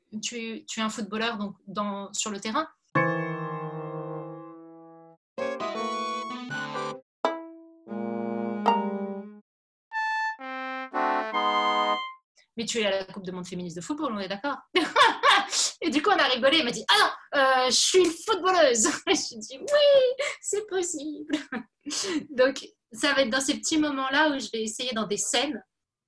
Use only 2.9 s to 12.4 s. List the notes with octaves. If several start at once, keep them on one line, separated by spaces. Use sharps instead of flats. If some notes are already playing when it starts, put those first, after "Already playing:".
D#3 E3 C5 C#6 G#6 A6 C#7
A#3 C#4 G4 C5 C#5 D6
E4 F#4 D#5 C6 D#6
A3 A#3 B4 C#6
B3
D2 D3 C4 F#6
G4 B4 C5 D6
E4
A#2 G#3
G3 A#3 A#5
A5
C4
A3 C4 D4 F#4
G#3 B3 D#4 C6